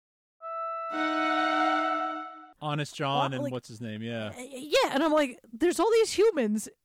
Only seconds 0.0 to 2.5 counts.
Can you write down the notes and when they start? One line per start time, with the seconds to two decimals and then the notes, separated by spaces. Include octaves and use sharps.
0.42 E5
0.93 D#4 F#5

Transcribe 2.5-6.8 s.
Honest John Well, and what's his name? Yeah. Uh, yeah, and I'm like, there's all these humans,